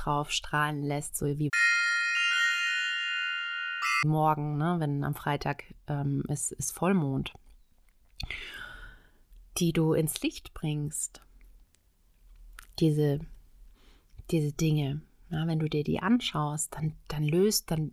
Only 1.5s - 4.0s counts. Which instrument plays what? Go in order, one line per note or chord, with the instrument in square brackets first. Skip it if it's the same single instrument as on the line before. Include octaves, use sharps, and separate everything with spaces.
[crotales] F6 A6 A#6 C7 D#7
F6 F7
F#6 A#6 G7
D6 E6 B6 C7 D#7 E7